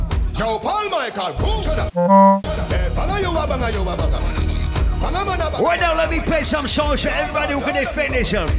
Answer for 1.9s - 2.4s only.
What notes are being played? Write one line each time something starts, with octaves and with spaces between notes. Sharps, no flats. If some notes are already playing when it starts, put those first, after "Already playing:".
F3
G3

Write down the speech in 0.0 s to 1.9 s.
Yo, Paul Michael, boom.